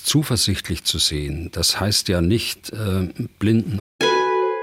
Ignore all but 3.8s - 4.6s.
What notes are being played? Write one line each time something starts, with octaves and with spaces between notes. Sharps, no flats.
F#4 A4 B4 G#5
C5